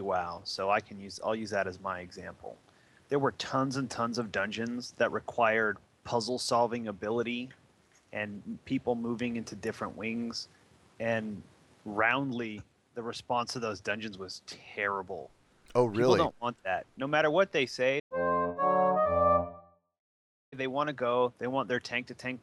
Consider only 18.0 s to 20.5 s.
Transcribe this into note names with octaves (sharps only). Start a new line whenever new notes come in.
F2 C5
D3 F#3 C#5
D#5
F2 D5